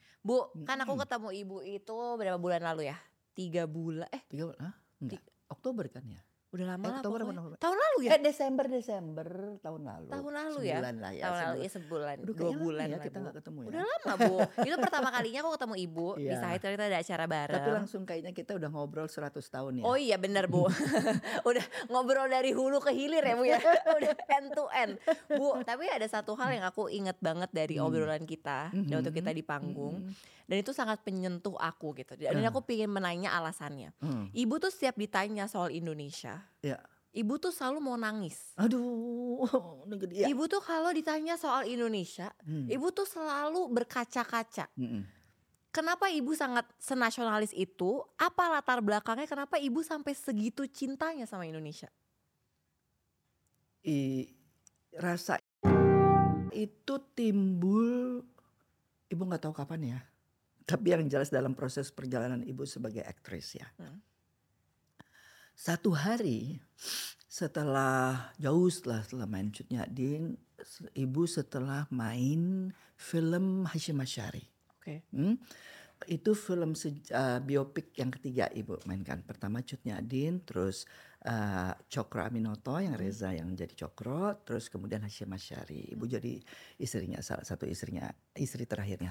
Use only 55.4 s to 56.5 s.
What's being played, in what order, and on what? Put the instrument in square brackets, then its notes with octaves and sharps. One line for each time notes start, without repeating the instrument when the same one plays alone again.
[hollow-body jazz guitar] F#2 B2 D#3 [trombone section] G4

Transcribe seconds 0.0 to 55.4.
Bu, kan aku ketemu Ibu itu berapa bulan lalu ya? Tiga bulan. Eh, tiga bulan? Enggak. Oktober kan ya? Udah lama eh, lah Oktober pokoknya. Tahun lalu ya? Eh Desember Desember tahun lalu. Tahun lalu ya? Sebulan lah ya. Tahun lalu ya sebulan. Udah dua bulan ya lah, kita Bu. gak ketemu ya. Udah lama Bu. Itu pertama kalinya aku ketemu Ibu di Iya. Sahid kita ada acara bareng. Tapi langsung kayaknya kita udah ngobrol 100 tahun ya. Oh iya bener Bu. Udah ngobrol dari hulu ke hilir ya Bu ya. Udah end to end. Bu, tapi ada satu hal yang aku inget banget dari Hmm. obrolan kita dan waktu kita di panggung. Dan itu sangat menyentuh aku gitu. Dan Hmm. aku pengen menanya alasannya. Hmm. Ibu tuh setiap ditanya soal Indonesia, Ya. ibu tuh selalu mau nangis. Aduh, ya. Ibu tuh kalau ditanya soal Indonesia, Hmm. ibu tuh selalu berkaca-kaca. Mm-mm. Kenapa ibu sangat senasionalis itu? Apa latar belakangnya kenapa ibu sampai segitu cintanya sama Indonesia? I, rasa